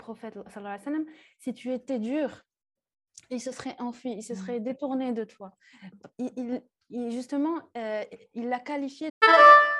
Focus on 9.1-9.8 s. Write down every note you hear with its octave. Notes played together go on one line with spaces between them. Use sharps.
A4
E4
E5
D5